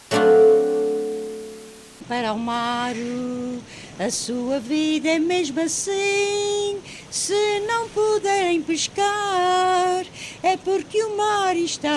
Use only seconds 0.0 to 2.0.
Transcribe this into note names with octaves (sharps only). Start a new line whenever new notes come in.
F#3 A3 C4 D4 F4 F#4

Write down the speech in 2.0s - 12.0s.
para o mar, a sua vida é mesmo assim. Se não puderem pescar, é porque o mar está